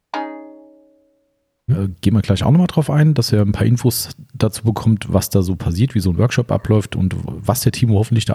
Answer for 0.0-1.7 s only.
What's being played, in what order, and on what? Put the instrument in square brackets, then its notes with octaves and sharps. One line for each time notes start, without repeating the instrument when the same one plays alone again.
[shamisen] C#4 D#4 G#4